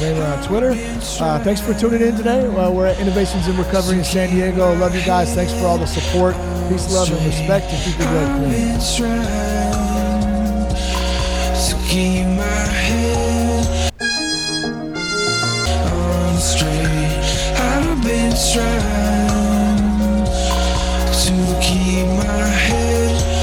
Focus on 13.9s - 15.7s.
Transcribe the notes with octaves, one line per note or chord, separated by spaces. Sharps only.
A#3 G#5
D#4
D#3
D#3
A#3
D#4
F3 F5
G#3
A#2
A#2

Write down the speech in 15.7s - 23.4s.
on straight. I've been trying to keep my head